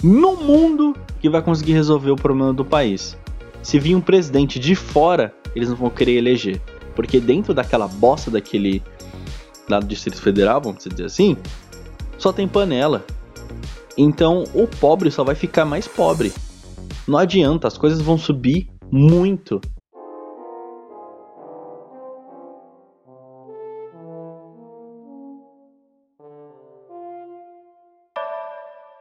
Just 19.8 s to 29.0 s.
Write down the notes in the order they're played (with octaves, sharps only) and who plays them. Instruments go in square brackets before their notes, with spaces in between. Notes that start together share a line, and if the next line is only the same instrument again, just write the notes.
[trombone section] C4 D#4 F4 F#4 G#4 A4
B3 F4 A#4
C2 G#2 F4 G#4
F2 D3 E3 G3 B3 D#4
C4
G2 F3 C4 C#4
[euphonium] C3
A4
E3
A#3
C#4
[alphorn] D3
C3
F4
[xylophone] C#5 D5 E5 A5 B5 D6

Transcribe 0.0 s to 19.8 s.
no mundo que vai conseguir resolver o problema do país. Se vir um presidente de fora, eles não vão querer eleger. Porque dentro daquela bosta daquele. lá do Distrito Federal, vamos dizer assim, só tem panela. Então o pobre só vai ficar mais pobre. Não adianta, as coisas vão subir muito.